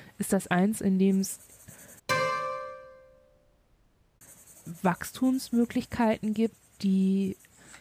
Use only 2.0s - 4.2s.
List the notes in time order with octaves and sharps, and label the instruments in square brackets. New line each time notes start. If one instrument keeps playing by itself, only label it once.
[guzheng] C5 D5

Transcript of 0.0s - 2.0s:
Ist das eins, in dem es